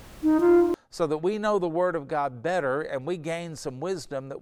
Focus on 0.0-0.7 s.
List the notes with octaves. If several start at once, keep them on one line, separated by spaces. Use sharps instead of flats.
D#4
F4